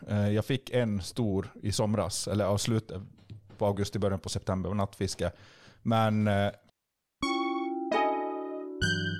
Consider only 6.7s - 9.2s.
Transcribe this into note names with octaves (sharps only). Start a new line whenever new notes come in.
C#4 E4 F4 G5 C#6
D4 E4 F#4 A4 D5 D#5 G#5
G2 E3 F#3 F#6 G6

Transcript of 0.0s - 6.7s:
Eh, Jag fick en stor i somras, eller av slutet på augusti, början på september, nattfiske. Men eh,